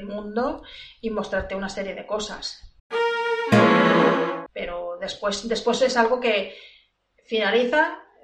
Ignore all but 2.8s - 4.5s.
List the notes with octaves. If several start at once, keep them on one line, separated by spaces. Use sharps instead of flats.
A#4
E3 F3 G#3 A#3 C#4 F4